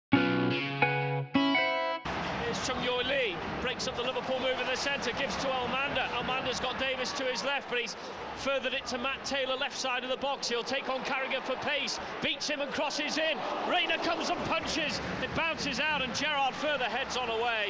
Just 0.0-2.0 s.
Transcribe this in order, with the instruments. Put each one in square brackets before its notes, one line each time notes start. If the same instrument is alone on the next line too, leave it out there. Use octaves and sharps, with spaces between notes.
[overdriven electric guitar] B1 B2 [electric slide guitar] C#4 F4 B4
[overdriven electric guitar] C#3
[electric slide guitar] B4 F#5 G#5
[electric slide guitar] C#4 [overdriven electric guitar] E4
[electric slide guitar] C5 E5 F#5